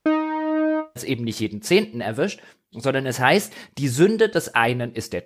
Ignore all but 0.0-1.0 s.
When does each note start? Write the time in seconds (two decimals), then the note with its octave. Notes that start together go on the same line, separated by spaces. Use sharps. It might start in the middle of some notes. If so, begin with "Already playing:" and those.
0.06 D#4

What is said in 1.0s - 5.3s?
es eben nicht jeden Zehnten erwischt, sondern es heißt, die Sünde des einen ist der